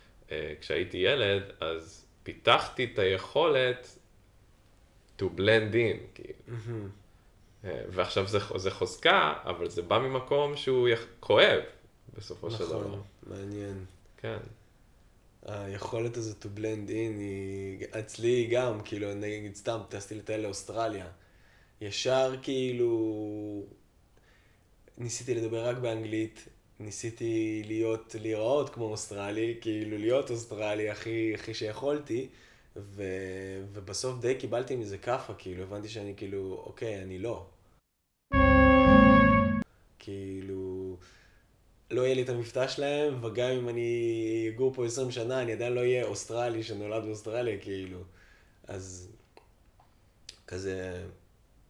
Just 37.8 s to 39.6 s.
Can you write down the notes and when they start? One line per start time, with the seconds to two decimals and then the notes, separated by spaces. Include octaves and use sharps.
38.33 G1 C#2 G2 C4 C#5
38.85 A1 F#2 D#3 G#3 A#3